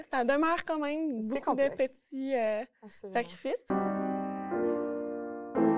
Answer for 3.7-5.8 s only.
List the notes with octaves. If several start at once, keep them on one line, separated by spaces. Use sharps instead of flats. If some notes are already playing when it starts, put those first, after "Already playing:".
Already playing: G3 C4 D#4 F#4
A#3 D4 F4
E3 A3 C4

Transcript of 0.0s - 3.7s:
Ça demeure quand même beaucoup de petits euh, sacrifices.